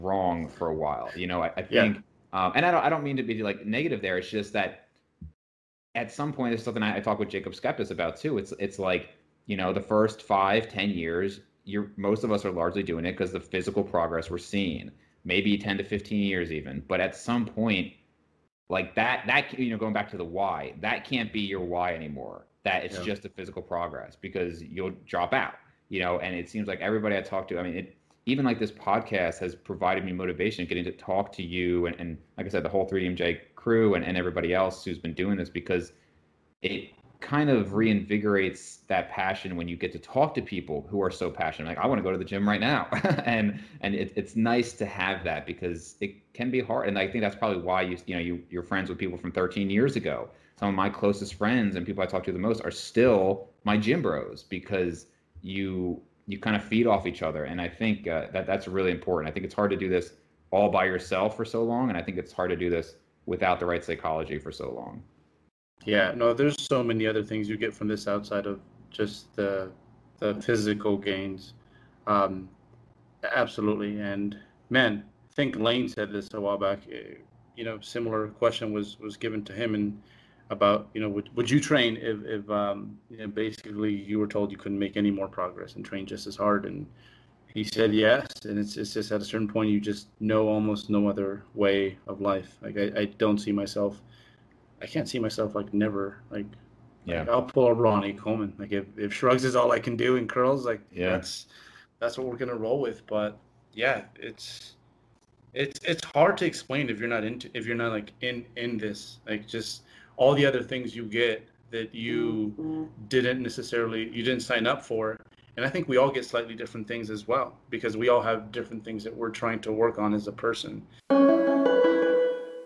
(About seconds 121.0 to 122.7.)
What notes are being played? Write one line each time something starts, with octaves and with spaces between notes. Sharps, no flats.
C#4
E4
C#4
B4
E4
B4